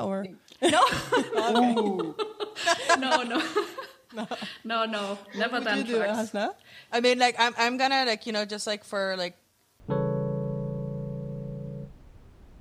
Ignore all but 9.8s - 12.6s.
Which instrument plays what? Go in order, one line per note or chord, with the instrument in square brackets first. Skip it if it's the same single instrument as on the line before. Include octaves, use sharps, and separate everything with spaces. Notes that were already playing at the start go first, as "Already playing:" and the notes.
[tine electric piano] C#3 E3 G3 A4 B4 C#5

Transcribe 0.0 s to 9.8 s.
Or No. no, no. No, no. Never what done do, drugs. Hasna? I mean, like I'm I'm gonna like you know just like for like.